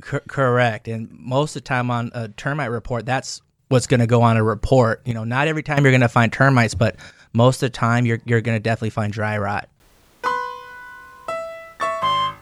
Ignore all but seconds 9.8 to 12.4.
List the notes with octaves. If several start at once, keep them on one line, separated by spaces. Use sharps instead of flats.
B4 B5 C6
E5
E5 C#6 A6
G#1 C6